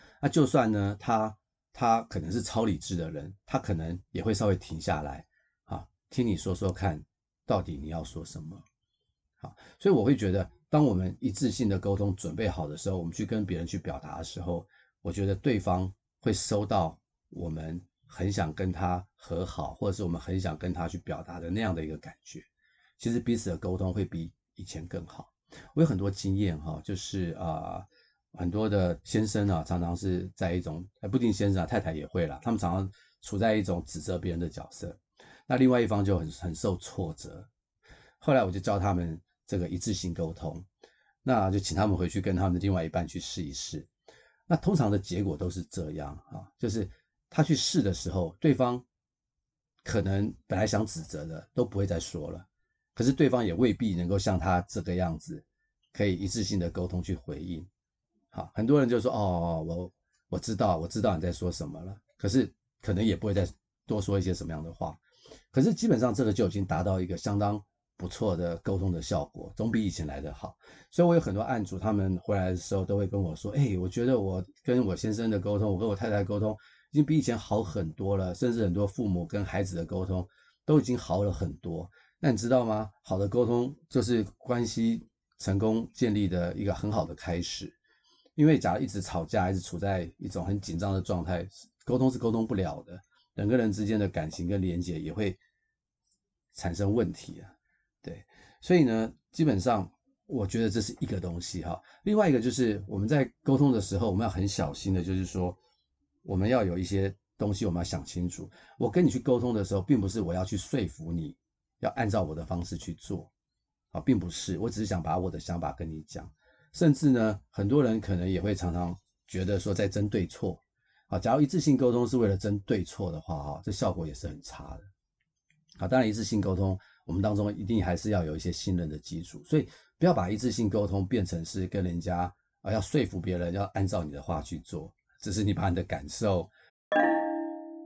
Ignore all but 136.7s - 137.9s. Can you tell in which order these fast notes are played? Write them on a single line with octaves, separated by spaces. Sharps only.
D#5 D4 F5 E4